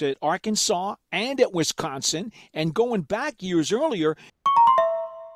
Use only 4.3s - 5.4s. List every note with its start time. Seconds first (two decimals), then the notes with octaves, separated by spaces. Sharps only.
4.46 C#6
4.56 A#5
4.67 C6
4.78 E5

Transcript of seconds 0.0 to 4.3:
at Arkansas and at Wisconsin. And going back years earlier,